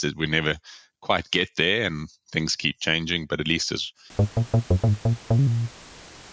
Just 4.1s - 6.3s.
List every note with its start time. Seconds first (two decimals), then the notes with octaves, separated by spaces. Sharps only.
4.19 G#2
4.37 A#2
4.54 A#2
4.70 F#2
4.84 A#2
4.88 G#2
5.05 A#2
5.30 A#2
5.39 C#3
5.47 A#2